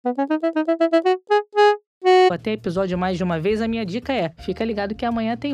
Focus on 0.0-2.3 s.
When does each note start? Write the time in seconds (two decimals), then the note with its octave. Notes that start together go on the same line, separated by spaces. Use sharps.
0.05 B3
0.18 C#4
0.30 D#4
0.43 E4
0.56 D#4
0.67 E4
0.80 E4
0.93 E4
1.05 F#4
1.30 G#4
1.55 G#4
2.04 F#4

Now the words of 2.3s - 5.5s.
até episódio mais de uma vez, a minha dica é: fica ligado que amanhã tem